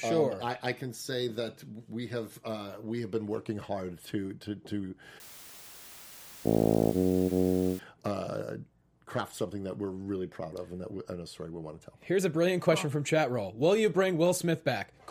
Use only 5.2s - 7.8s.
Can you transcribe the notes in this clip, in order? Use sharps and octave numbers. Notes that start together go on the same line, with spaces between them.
A1
F#2
F#2